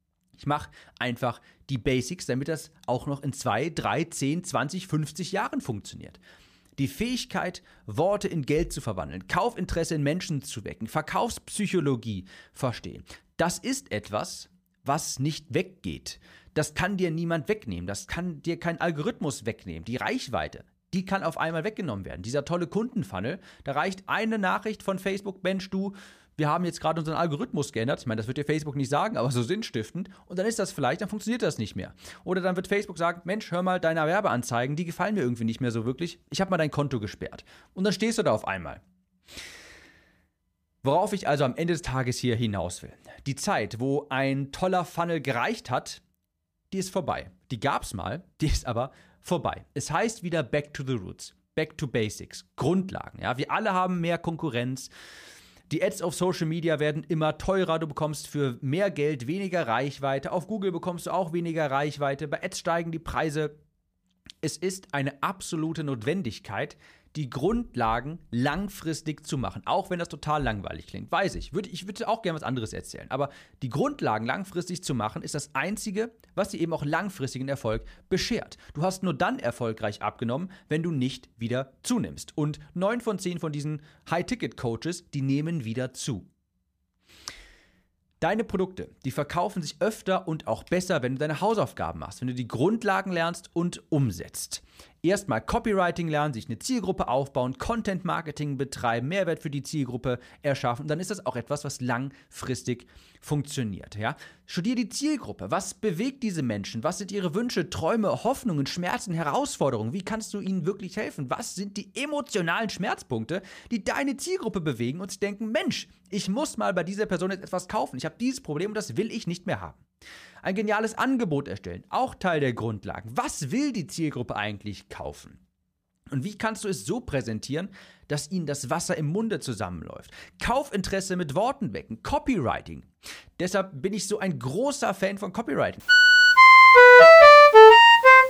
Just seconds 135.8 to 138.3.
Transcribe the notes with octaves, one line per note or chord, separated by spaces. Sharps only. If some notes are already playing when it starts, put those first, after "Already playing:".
F#6
C6
B4
E5
D5
A4
A#5
C5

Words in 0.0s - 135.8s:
Ich mache einfach die Basics, damit das auch noch in zwei, drei, zehn, zwanzig, 50 Jahren funktioniert. Die Fähigkeit, Worte in Geld zu verwandeln, Kaufinteresse in Menschen zu wecken, Verkaufspsychologie verstehen. Das ist etwas, was nicht weggeht. Das kann dir niemand wegnehmen. Das kann dir kein Algorithmus wegnehmen. Die Reichweite, die kann auf einmal weggenommen werden. Dieser tolle Kundenfunnel, da reicht eine Nachricht von Facebook, Mensch, du, wir haben jetzt gerade unseren Algorithmus geändert. Ich meine, das wird dir Facebook nicht sagen, aber so sinnstiftend. Und dann ist das vielleicht, dann funktioniert das nicht mehr. Oder dann wird Facebook sagen, Mensch, hör mal, deine Werbeanzeigen, die gefallen mir irgendwie nicht mehr so wirklich. Ich habe mal dein Konto gesperrt. Und dann stehst du da auf einmal. Worauf ich also am Ende des Tages hier hinaus will. Die Zeit, wo ein toller Funnel gereicht hat, die ist vorbei. Die gab's mal, die ist aber vorbei. Es heißt wieder Back to the Roots. Back to Basics, Grundlagen. Ja, wir alle haben mehr Konkurrenz. Die Ads auf Social Media werden immer teurer. Du bekommst für mehr Geld weniger Reichweite. Auf Google bekommst du auch weniger Reichweite. Bei Ads steigen die Preise. Es ist eine absolute Notwendigkeit, die Grundlagen langfristig zu machen. Auch wenn das total langweilig klingt, weiß ich. ich würde auch gerne was anderes erzählen. Aber die Grundlagen langfristig zu machen, ist das Einzige, was dir eben auch langfristigen Erfolg beschert. Du hast nur dann erfolgreich abgenommen, wenn du nicht wieder zunimmst. Und neun von zehn von diesen High-Ticket-Coaches, die nehmen wieder zu. Deine Produkte, die verkaufen sich öfter und auch besser, wenn du deine Hausaufgaben machst, wenn du die Grundlagen lernst und umsetzt erstmal Copywriting lernen, sich eine Zielgruppe aufbauen, Content Marketing betreiben, Mehrwert für die Zielgruppe erschaffen. Dann ist das auch etwas, was langfristig funktioniert. Ja? Studier die Zielgruppe. Was bewegt diese Menschen? Was sind ihre Wünsche, Träume, Hoffnungen, Schmerzen, Herausforderungen? Wie kannst du ihnen wirklich helfen? Was sind die emotionalen Schmerzpunkte, die deine Zielgruppe bewegen und sie denken, Mensch, ich muss mal bei dieser Person jetzt etwas kaufen. Ich habe dieses Problem und das will ich nicht mehr haben. Ein geniales Angebot erstellen, auch Teil der Grundlagen. Was will die Zielgruppe eigentlich kaufen? Und wie kannst du es so präsentieren, dass ihnen das Wasser im Munde zusammenläuft? Kaufinteresse mit Worten wecken, Copywriting. Deshalb bin ich so ein großer Fan von Copywriting.